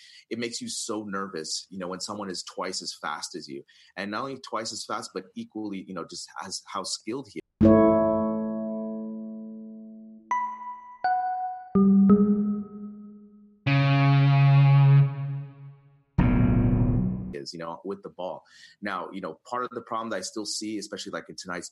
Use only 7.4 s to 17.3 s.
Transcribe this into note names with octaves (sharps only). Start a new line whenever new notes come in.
A3 E4 C#5
B5
F#5
G3
G#3
C#3
D1 B1 F#2 A#2